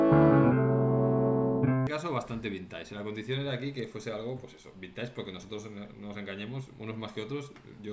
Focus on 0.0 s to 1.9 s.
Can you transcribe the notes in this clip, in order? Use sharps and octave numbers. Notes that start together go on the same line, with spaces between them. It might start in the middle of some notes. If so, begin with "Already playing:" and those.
Already playing: E3 A3 C#4 E4
D2 D3
C#2 C#3
B2
C2 A2 C3 F#3 A3
C#3
C3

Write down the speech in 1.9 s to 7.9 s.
caso, bastante vintage. La condición era aquí que fuese algo, pues eso, vintage, porque nosotros no no nos engañemos, unos más que otros, yo